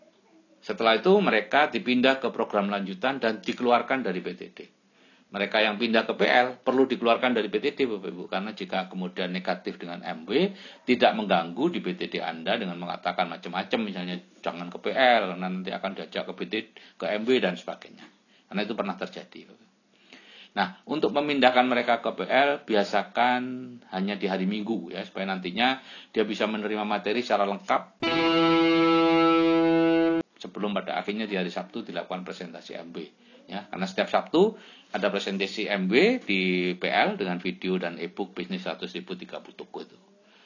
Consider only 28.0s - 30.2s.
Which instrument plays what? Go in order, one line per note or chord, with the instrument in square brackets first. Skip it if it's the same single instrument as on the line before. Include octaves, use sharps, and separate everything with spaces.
[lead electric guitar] E4 B4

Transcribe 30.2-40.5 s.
sebelum pada akhirnya di hari Sabtu dilakukan presentasi MB ya karena setiap Sabtu ada presentasi MB di PL dengan video dan e-book bisnis 100 ribu 30 toko itu.